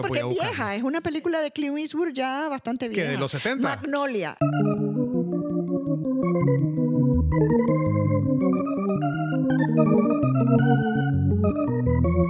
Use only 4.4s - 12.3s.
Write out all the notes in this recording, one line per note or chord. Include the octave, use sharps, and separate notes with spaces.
D3 E5
F5
G#3
D#5
D3
B3
F3
D4
F3
C#4
D#3
C4
F3 C#5
C5
C#3
B4
D#3
B3
C#3
D#2
D#3 B4
A4
A#3 A#4
B4
D#3 C5
G#2
D3
C4
F#3 C#5
D5
C#4
D#5
G3 D5
D#5
D3
F5
D#3
C4
D#3 G5
A5
A#3
D#5
G#3 D5
D5
D4
D#5
C3 D#5
E5
A#3
E5
C#3 F#5
A3
C#3
F#2
G#3
D#5
D4
D#5
B2 A#4
E2 B4
F3 C#5